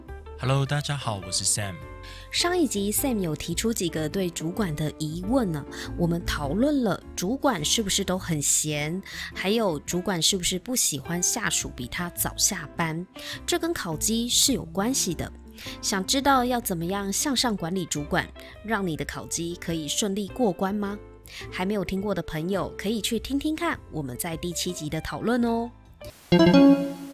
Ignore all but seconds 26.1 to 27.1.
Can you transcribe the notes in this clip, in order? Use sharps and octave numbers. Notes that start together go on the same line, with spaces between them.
F3
E4
F3
C#4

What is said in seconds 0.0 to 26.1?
Hello，大家好，我是 Sam。上一集 Sam 有提出几个对主管的疑问呢？我们讨论了主管是不是都很闲，还有主管是不是不喜欢下属比他早下班，这跟考绩是有关系的。想知道要怎么样向上管理主管，让你的考绩可以顺利过关吗？还没有听过的朋友，可以去听听看我们在第七集的讨论哦。